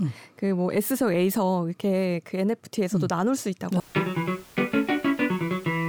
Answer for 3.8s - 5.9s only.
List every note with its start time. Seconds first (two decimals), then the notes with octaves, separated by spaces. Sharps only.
3.96 E3 G3
4.06 F#3
4.16 E3
4.27 F#3
4.58 G3 B3
4.73 A3 C#4
4.89 D4 F#4
5.04 C#4 E4
5.19 B3 D4
5.30 F#3
5.41 E3
5.51 F#3
5.66 E3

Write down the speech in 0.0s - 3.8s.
음. 그뭐 S석, A석 이렇게 그 NFT에서도 나눌 수 있다고 네네.